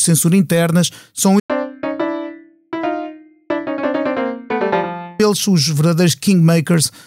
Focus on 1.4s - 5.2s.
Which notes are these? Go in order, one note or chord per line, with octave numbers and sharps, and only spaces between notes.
C4 D4
C#4 D#4
D4 E4
E4
D#4 F4
D4 E4
C#4 D#4
C#4
C4 D4
C#4 D#4
C4 D4
A#3 C4
A3 B3
G3 A3
F3 G3
F3